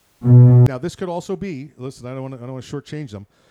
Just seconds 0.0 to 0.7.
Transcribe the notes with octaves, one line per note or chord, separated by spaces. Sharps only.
B2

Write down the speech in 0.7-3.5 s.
Now this could also be. Listen, I don't want to. I don't want to shortchange them.